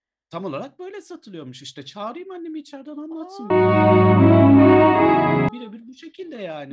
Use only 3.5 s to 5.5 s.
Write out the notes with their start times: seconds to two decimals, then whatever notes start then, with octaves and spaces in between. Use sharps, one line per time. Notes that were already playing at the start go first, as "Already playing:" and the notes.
Already playing: G#2 F#3 D#4 F#4
4.18 C#4 E4
4.58 D#4 F#4
4.97 E2 C#3 F#3 E4 G#4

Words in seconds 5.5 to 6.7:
Aa. Birebir bu şekilde yani.